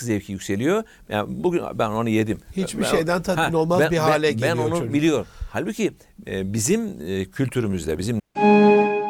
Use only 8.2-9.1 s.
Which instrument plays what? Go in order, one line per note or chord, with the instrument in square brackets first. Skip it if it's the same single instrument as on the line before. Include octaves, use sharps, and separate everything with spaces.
[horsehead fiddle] G#3 G#5